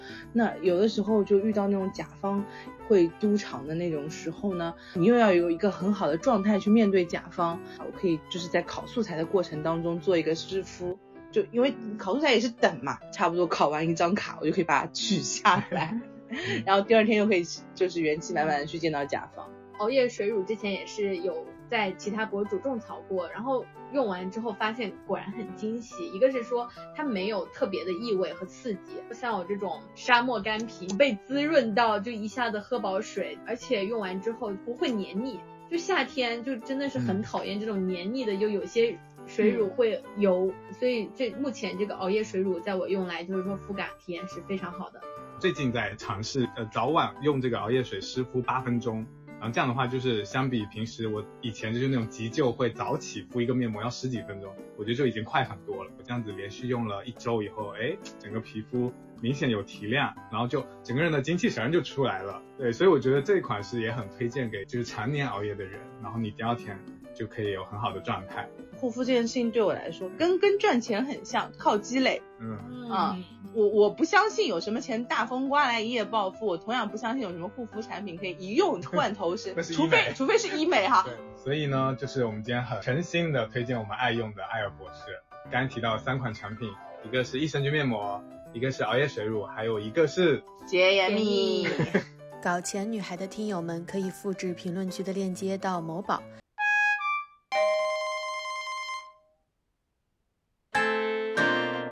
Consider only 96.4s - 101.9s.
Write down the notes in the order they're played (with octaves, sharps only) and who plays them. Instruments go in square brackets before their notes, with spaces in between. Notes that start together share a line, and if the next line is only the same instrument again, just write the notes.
[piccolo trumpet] G#5
D6
[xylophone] D#5 G5 [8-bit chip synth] C6
[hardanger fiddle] A3 [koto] C4 A4 [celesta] G#5 G#6
[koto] B2 A#3 D4 [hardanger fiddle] C4 F4 [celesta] G6